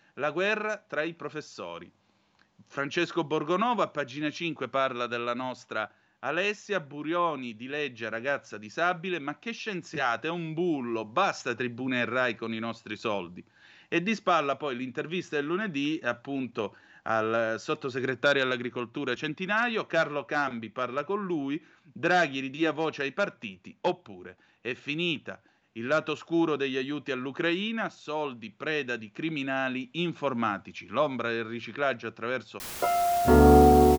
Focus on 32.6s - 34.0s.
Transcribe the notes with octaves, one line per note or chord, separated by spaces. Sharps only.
F5 E6
D2 F#3 B3 A4 E5